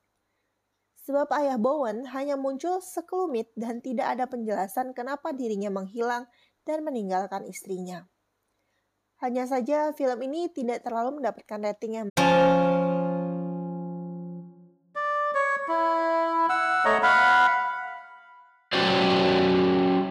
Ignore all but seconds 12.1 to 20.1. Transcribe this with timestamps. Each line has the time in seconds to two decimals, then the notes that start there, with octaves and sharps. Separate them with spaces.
12.17 F3 C#4 F4
14.96 D5
15.35 C#5
15.68 E4
16.49 F#5 E6
16.85 A3 C#5 D#5 A#5
17.03 F5 F#5 B5
18.73 F#3 C#4 F#4 G4 C5 D5